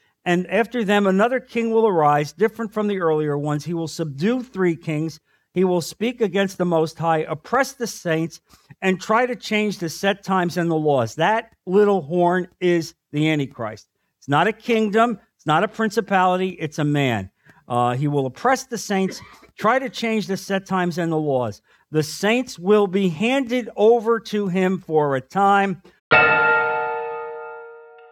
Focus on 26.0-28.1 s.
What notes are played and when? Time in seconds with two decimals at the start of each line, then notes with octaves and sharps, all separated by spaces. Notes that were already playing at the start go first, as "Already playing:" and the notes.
26.12 A#4 D#5 F#5 A5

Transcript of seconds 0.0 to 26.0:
And after them, another king will arise, different from the earlier ones. He will subdue three kings. He will speak against the Most High, oppress the saints, and try to change the set times and the laws. That little horn is the Antichrist. It's not a kingdom, it's not a principality, it's a man. Uh, he will oppress the saints, try to change the set times and the laws. The saints will be handed over to him for a time,